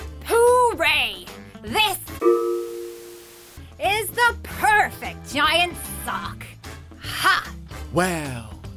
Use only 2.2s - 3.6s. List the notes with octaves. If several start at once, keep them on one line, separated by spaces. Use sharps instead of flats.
F4 G#4 A#4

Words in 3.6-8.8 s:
is the perfect giant sock. Ha! Well,